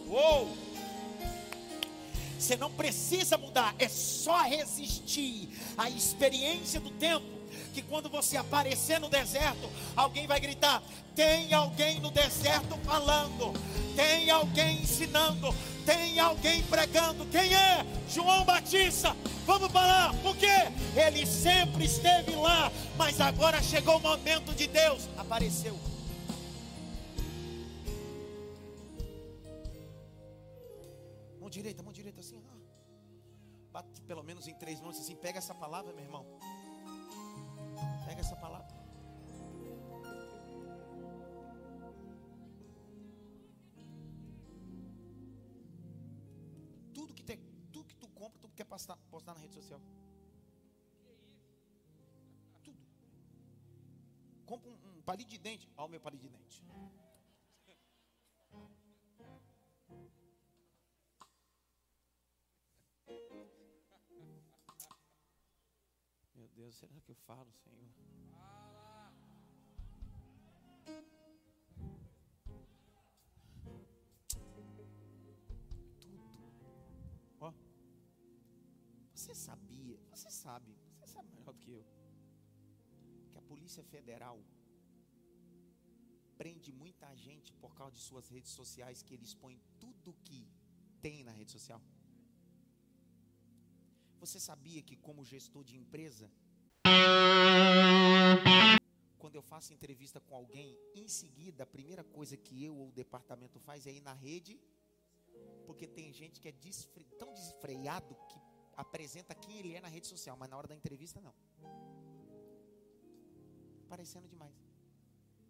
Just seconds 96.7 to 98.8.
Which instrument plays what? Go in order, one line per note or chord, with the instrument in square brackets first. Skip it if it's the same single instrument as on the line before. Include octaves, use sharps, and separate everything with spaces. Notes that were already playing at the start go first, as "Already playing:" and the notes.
[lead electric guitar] F#3
F#3
A3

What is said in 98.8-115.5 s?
quando eu faço entrevista com alguém, em seguida, a primeira coisa que eu ou o departamento faz é ir na rede, porque tem gente que é desfre... tão desfreado que apresenta quem ele é na rede social, mas na hora da entrevista não. Parecendo demais.